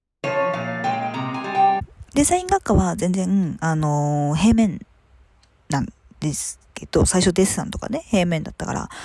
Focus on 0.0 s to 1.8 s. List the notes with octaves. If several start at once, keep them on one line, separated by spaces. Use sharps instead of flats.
F3 C#5
A#2 F5
G#3 G5
C3 A#5
G#5
G3
G5